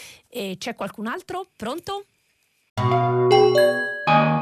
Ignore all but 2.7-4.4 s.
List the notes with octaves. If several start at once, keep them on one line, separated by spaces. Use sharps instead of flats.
B2
F5
G#4 G5
D5 G#6
D#2 D#5 G#5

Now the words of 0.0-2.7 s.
E c'è qualcun altro? Pronto?